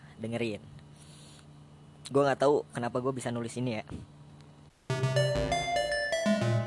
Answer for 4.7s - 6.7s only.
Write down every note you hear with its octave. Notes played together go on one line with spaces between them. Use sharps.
C3
C3
D5
G#1
F5
D5
A6
E5
G#3
A#2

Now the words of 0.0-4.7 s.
dengerin. Gue nggak tahu kenapa gue bisa nulis ini ya.